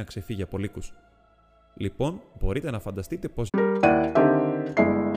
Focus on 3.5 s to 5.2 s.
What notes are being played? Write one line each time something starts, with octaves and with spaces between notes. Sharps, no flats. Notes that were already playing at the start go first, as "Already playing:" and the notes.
G3 A#4
D#2 E4 D5 F#5 D#7
D3 D#3 C4 G4 E5
G1 G#3 E4 D5 E5 C7